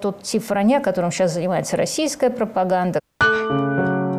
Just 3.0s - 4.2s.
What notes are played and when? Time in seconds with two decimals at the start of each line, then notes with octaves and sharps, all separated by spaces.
3.21 A3 D6 F#6
3.50 C#3
3.78 F#3